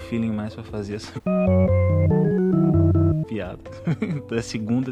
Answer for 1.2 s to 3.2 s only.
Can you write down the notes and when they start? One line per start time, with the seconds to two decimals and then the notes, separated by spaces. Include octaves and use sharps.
1.26 F#3 D#5
1.47 F#2 C#5
1.68 F#2 C5
1.90 D#3
2.10 F#3 A4
2.25 G#4
2.31 F#3
2.38 F#4
2.53 D#3 E4
2.74 F#2 E4
2.95 D#3 E4